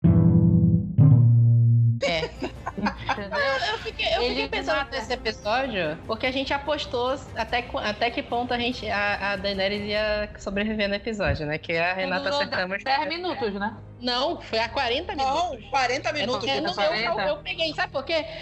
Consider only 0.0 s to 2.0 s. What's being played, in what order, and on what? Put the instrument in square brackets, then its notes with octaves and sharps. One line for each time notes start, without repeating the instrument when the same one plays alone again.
[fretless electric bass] A#1 E2 G2 E3
A#2 D3 C4
A#2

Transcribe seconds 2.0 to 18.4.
É. Entendeu? Eu, eu fiquei, eu fiquei pensando mata. nesse episódio, porque a gente apostou até, até que ponto a gente a, a Daenerys ia sobreviver no episódio, né? Que a Renata acertamos. 10 minutos, né? Não, foi a 40 minutos. Não, 40 minutos. É, não, eu, eu, eu, peguei, sabe por quê?